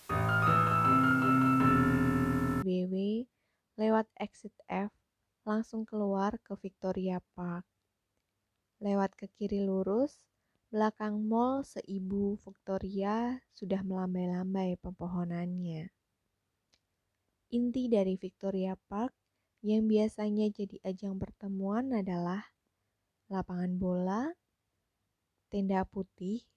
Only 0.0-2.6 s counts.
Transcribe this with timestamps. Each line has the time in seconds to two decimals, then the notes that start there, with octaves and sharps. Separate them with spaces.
0.09 A1 D#6
0.29 F6
0.42 D#6
0.47 E3 E6
0.67 E6
0.85 C3 E6
1.03 F6
1.22 C3 E6
1.41 E6
1.60 E1 E6